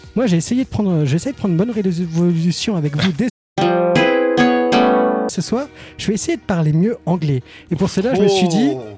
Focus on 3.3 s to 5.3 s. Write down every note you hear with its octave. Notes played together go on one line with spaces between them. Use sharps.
F3 G3
C4 E4 G#4 B4
B3 G#4 C#5
G3 A3 B3 C#4